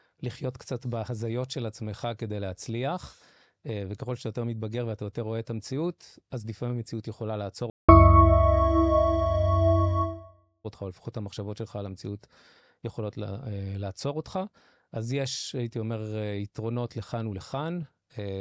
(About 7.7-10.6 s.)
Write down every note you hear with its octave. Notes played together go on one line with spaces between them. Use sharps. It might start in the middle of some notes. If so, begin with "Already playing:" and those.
C#2 F#2 E4 D#5 E5 C#6